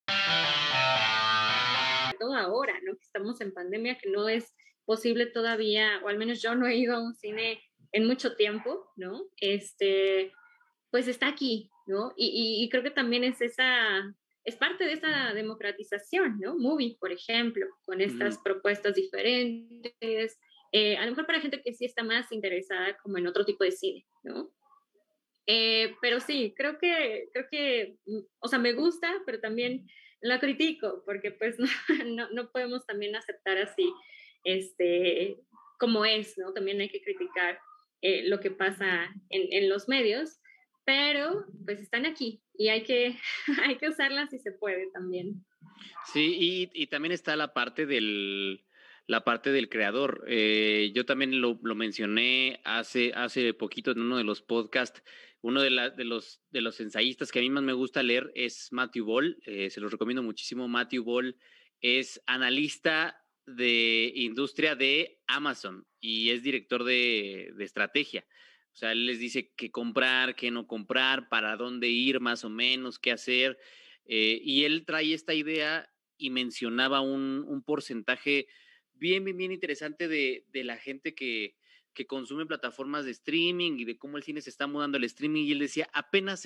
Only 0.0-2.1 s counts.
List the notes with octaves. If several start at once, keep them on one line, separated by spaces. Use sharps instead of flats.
G3
E3
D3
C3
A2
B2
C3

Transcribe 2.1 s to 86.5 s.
todo ahora, ¿no? Que estamos en pandemia, que no es posible todavía, o al menos yo no he ido a un cine en mucho tiempo, ¿no? Este, pues está aquí, ¿no? Y, creo que también es esa, es parte de esa democratización, ¿no? Movie, por ejemplo, con estas propuestas diferentes, eh, a lo mejor para gente que sí está más interesada como en otro tipo de cine, ¿no? Eh, pero sí, creo que, creo que, mm, o sea, me gusta, pero también la critico, porque pues no, no, podemos también aceptar así, este, como es, ¿no? También hay que criticar eh, lo que pasa en, en, los medios, pero pues están aquí y hay que, hay que usarlas si se puede también. Sí, y, también está la parte del, la parte del creador. Eh, yo también lo, lo, mencioné hace, hace poquito en uno de los podcasts. Uno de, de, los, de los ensayistas que a mí más me gusta leer es Matthew Ball. Eh, se los recomiendo muchísimo. Matthew Ball es analista de industria de Amazon y es director de, de estrategia. O sea, él les dice qué comprar, qué no comprar, para dónde ir más o menos, qué hacer. Eh, y él trae esta idea y mencionaba un, un porcentaje bien, bien, bien interesante de, de la gente que, que consume plataformas de streaming y de cómo el cine se está mudando al streaming. Y él decía, apenas